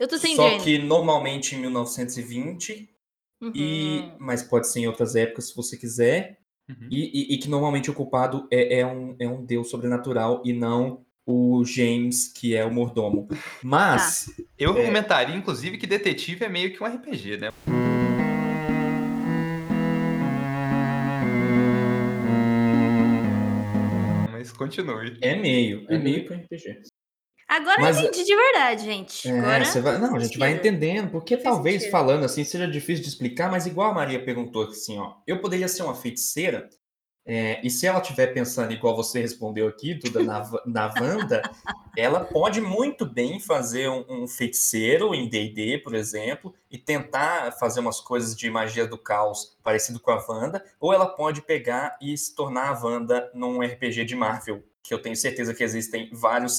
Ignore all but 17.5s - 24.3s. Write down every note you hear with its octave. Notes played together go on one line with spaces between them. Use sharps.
B2 D#3 F#3
E3 G#3
F#3 A#3
D#3 G#3 B3
A#3 C#4
E3
E3 G#3 B3
C#3
A#3 C#4
B2 G#3 B3
F#3 A#3
G#3 B3
G#3 B3
A#2
C#4
A#3 C#4
G#2 G#3 B3
G#3 B3
F#3 A#3
E3 G#3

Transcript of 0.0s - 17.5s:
Eu tô sem só que normalmente em 1920. Uhum. E, mas pode ser em outras épocas, se você quiser. Uhum. E, e- e que normalmente o culpado é, é um, é um deus sobrenatural e não o James, que é o mordomo. Mas Eu É. argumentaria, inclusive, que detetive é meio que um RPG, né?